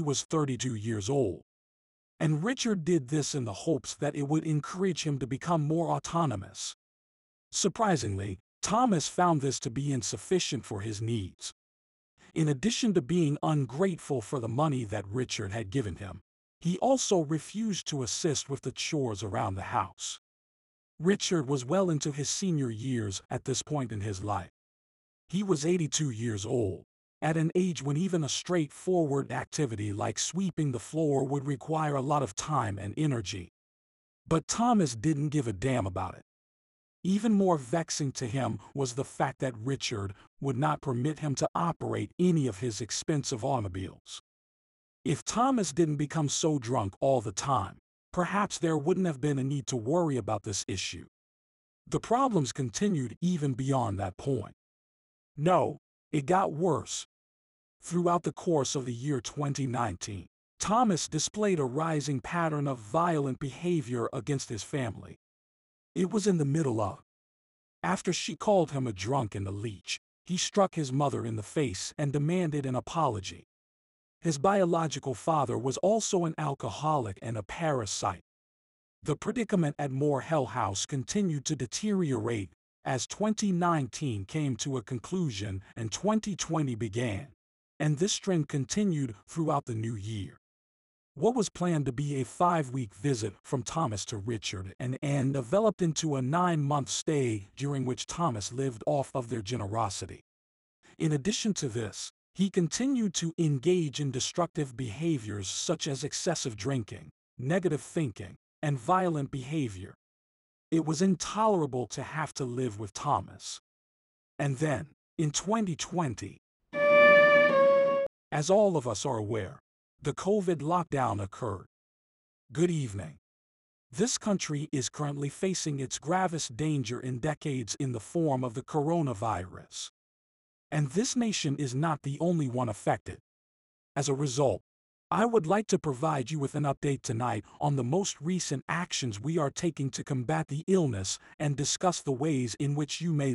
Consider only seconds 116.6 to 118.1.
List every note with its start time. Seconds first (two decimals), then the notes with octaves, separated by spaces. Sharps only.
116.78 D5
117.53 C#5